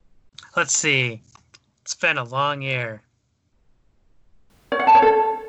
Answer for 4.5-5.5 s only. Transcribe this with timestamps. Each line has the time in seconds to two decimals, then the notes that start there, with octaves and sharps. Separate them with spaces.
4.72 C#5
4.79 F#5
4.87 A5
4.95 C#5
5.02 A4